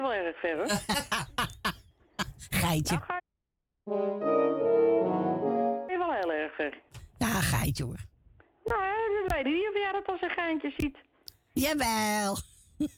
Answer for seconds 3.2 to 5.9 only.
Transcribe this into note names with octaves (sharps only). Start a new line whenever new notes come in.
G3 G#3
D3 C#4 D4 E4 A#4 D#5
F#2 A2 E4 A4 A#4
G#2 B2 D#3 E3 F#3
A#3 C#4 G#4